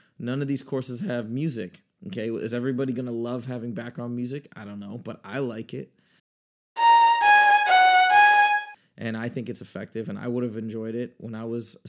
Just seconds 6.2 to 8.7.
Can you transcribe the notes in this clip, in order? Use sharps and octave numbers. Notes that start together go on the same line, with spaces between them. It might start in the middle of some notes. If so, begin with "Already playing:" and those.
A#5
G#5
F#5
G#5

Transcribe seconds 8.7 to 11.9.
and I think it's effective, and I would have enjoyed it when I was a